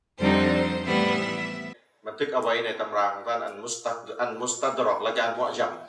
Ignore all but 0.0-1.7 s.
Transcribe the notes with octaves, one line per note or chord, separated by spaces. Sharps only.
F2 D3 G3 C4 D#4 C5
A2 E3 G3 B3 E5